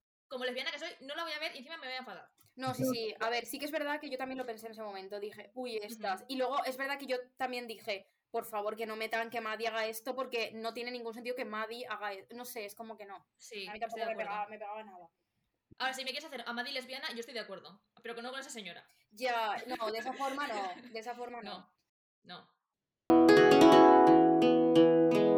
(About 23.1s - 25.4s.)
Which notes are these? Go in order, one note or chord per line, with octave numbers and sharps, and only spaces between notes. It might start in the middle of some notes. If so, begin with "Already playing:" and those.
Already playing: B2 B3 E4 F#4
G#4
E3 F#4
C#4
E4
B3 F#4
E3
B3
E3
G#3 B3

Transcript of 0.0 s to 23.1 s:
como lesbiana que soy, no la voy a ver y encima me voy a enfadar. No, sí, sí. A ver, sí que es verdad que yo también lo pensé en ese momento. Dije, uy, estas. Y luego es verdad que yo también dije, por favor, que no metan que Maddie haga esto porque no tiene ningún sentido que Maddie haga esto. No sé, es como que no. Sí, a mí tampoco me pegaba, me pegaba nada. Ahora, si me quieres hacer a Maddie lesbiana, yo estoy de acuerdo. Pero que no con esa señora. Ya, no, de esa forma no. De esa forma no. No.